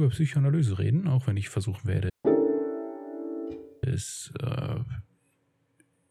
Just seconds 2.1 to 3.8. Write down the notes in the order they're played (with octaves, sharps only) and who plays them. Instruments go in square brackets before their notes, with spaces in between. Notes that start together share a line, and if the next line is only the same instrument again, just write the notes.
[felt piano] C#4 D4 E4 G4 A4 A#4